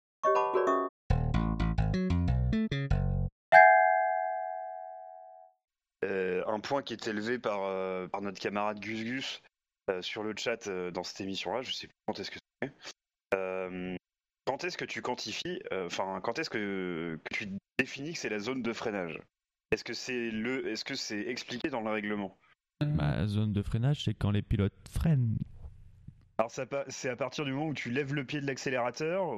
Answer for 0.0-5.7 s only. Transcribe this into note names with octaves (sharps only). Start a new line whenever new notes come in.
G4 C#5 D#5 C#6
B4 F#5 A5 B5 D6
F#4 G#4 A#4 B4 C#5 D5
C#4 E5 C#6 D#6
D#1
A1
A1
G#1
F#3
F2
B1
A3
C#3
F#1
E5 F#5 G#5 G6 G#6 C7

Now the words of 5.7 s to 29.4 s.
euh, un point qui était élevé par par notre camarade Gus Gus sur le chat dans cette émission-là. Je sais plus quand est-ce que c'est. Quand est-ce que tu quantifies Enfin, quand est-ce que, que tu définis que c'est la zone de freinage? Est-ce que c'est le Est-ce que c'est expliqué dans le règlement? Ma zone de freinage, c'est quand les pilotes freinent. Alors ça pa- c'est à partir du moment où tu lèves le pied de l'accélérateur